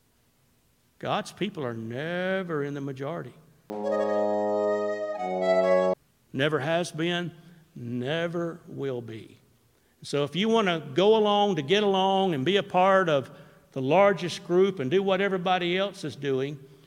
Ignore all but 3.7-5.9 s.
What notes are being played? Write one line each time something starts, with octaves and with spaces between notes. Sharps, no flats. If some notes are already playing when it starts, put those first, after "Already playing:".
Already playing: G#2
C#5
D#5
C#5
D#5
G#5
F#2 F#5
E5
C#5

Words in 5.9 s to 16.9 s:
Never has been, never will be. So if you want to go along to get along and be a part of the largest group and do what everybody else is doing,